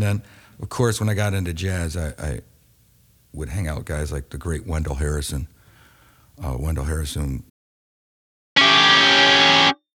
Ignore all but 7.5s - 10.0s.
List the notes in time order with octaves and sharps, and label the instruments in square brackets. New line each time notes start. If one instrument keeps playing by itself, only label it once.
[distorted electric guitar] C#4 G4